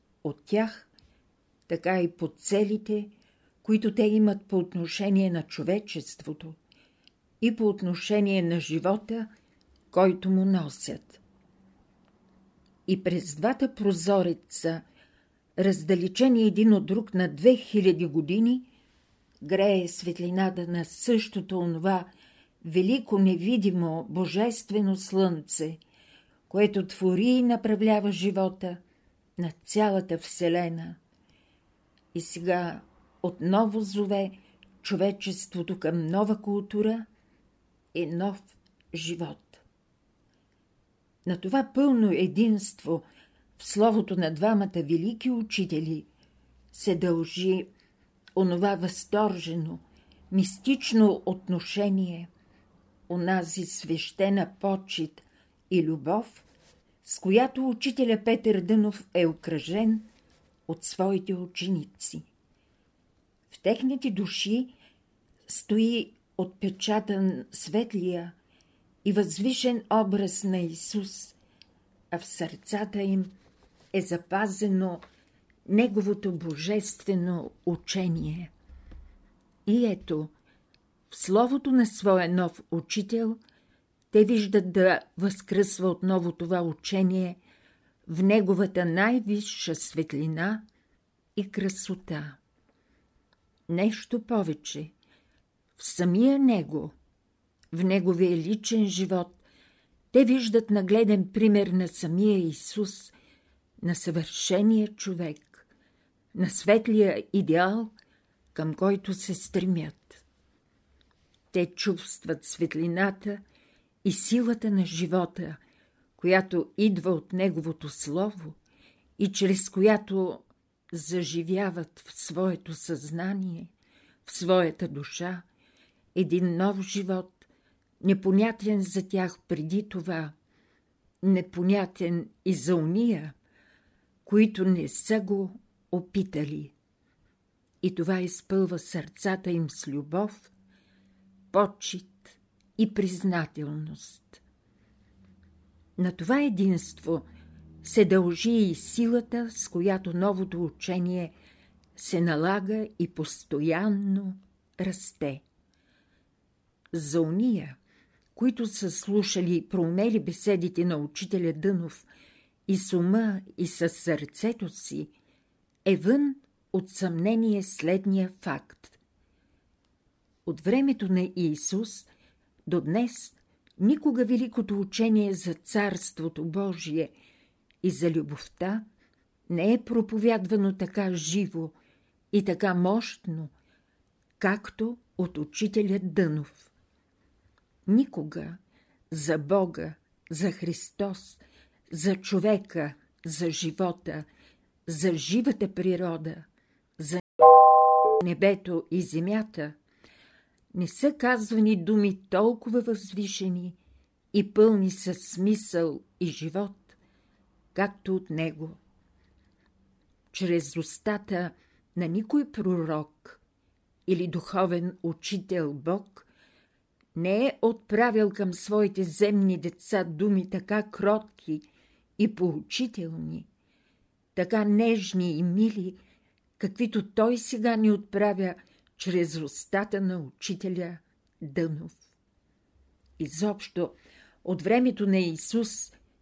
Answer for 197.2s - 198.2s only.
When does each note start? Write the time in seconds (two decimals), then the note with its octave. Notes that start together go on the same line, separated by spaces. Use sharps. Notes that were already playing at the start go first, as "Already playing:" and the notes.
197.39 B4 D#5 G5 C6
198.05 A4